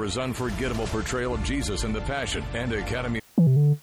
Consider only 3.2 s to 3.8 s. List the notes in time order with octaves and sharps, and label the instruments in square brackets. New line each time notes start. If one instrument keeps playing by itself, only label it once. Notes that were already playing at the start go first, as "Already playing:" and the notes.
[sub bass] E3
C3
D3